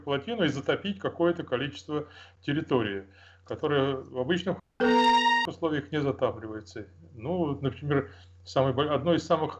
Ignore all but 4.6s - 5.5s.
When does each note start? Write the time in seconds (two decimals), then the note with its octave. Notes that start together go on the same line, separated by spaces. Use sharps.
4.80 B3 A4 B4 A#5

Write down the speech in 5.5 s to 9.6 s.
условиях не затапливается. Ну, например, самый, одно из самых